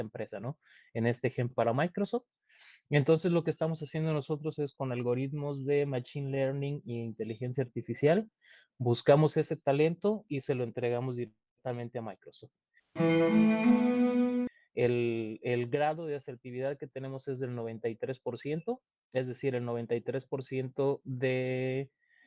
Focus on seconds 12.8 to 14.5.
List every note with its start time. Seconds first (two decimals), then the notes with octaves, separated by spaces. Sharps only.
12.97 E3
13.31 A3
13.65 B3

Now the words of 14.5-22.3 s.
El, el grado de asertividad que tenemos es del 93%, es decir, el 93% de,